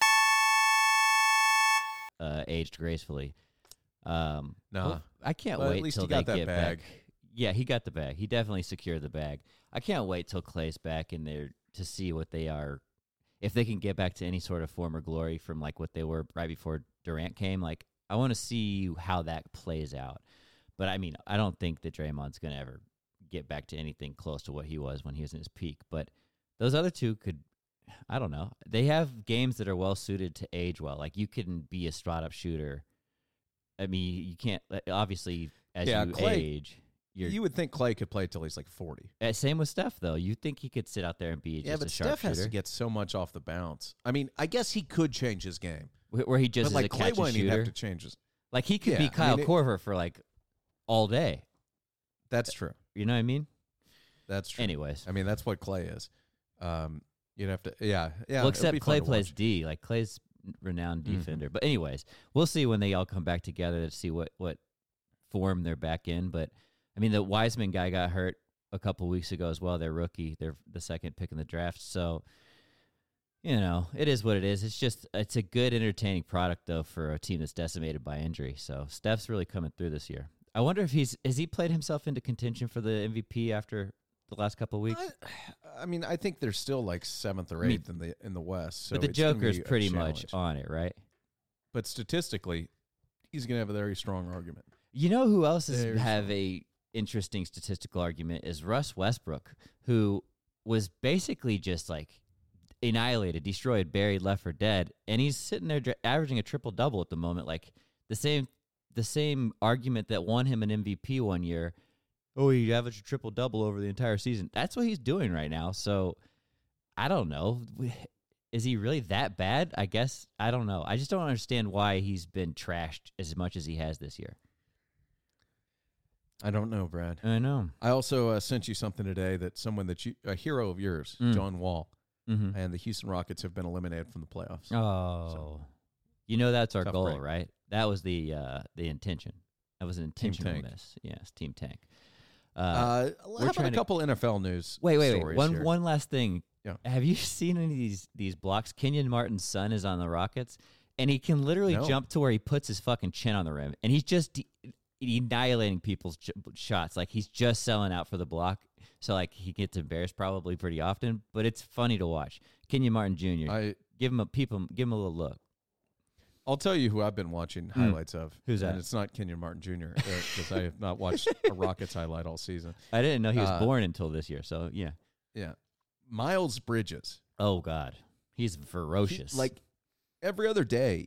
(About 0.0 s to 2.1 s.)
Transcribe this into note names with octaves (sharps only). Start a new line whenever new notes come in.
A5 C#6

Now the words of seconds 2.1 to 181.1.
uh, aged gracefully. Um, Nah. well, I can't Well, at wait least till he got they that get bag. back. Yeah, he got the bag. He definitely secured the bag. I can't wait till Clay's back in there to see what they are. If they can get back to any sort of former glory from like what they were right before Durant came, like I want to see how that plays out. But I mean, I don't think that Draymond's going to ever get back to anything close to what he was when he was in his peak. But those other two could, I don't know. They have games that are well suited to age well. Like you can be a straight up shooter. I mean, you can't obviously as Yeah, you Clay- age. You're, You would think Clay could play till he's like 40. uh, same with Steph though. You think he could sit out there and be Yeah, just but a Steph has to get so much off the bounce. I mean, I guess he could change his game, where he just but is like a Clay wouldn't even have to change his. like he could Yeah, be I Kyle mean, it- Korver for like all day. That's true. You know what I mean? That's true. Anyways, I mean, that's what Clay is. Um, you'd have to, yeah, yeah. well, except Clay plays. D. Like Clay's renowned Mhm. defender. But anyways, we'll see when they all come back together to see what what form they're back in. But I mean, the Wiseman guy got hurt a couple weeks ago as well. Their rookie, they're the second pick in the draft. So you know, it is what it is. It's just it's a good, entertaining product though for a team that's decimated by injury. So Steph's really coming through this year. I wonder if he's has he played himself into contention for the MVP after the last couple of weeks. I, I mean, I think they're still like seventh or eighth in the in the West. So but the Joker's pretty much on it, right? But statistically, he's going to have a very strong argument. You know who else is There's have a interesting statistical argument is Russ Westbrook, who was basically just like annihilated, destroyed, buried, left for dead, and he's sitting there averaging a triple double at the moment, like the same the same argument that won him an MVP one year. Oh, he averaged a triple double over the entire season. That's what he's doing right now. So I don't know. Is he really that bad? I guess I don't know. I just don't understand why he's been trashed as much as he has this year. I don't know, Brad. I know. I also uh, sent you something today that someone that you a hero of yours, Mm. John Wall, Mm-hmm. and the Houston Rockets have been eliminated from the playoffs. Oh, you know that's our goal, break. right? That was the uh, the intention. That was an intentional miss. Yes, Team Tank. Uh, Uh, how about trying a to- couple NFL news? wait, wait, wait. One here? one last thing. Yeah. Have you seen any of these these blocks? Kenyon Martin's son is on the Rockets, and he can literally No. jump to where he puts his fucking chin on the rim, and he's just de- annihilating people's j- shots. Like he's just selling out for the block. So like he gets embarrassed probably pretty often, but it's funny to watch. Kenyon Martin Jr. I give him a people give him a little look. I'll tell you who I've been watching highlights of. Hmm. Who's that? And it's not Kenyon Martin Jr. because I have not watched a Rockets highlight all season. I didn't know he was Uh, born until this year. So yeah. Yeah, Miles Bridges. Oh God, he's He- ferocious. like every other day,